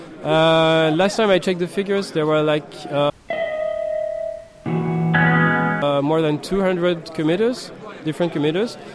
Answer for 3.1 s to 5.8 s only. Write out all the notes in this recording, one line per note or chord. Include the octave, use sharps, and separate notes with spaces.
D#5 E5
A#2 E3 F#4
G#3 B3 C#4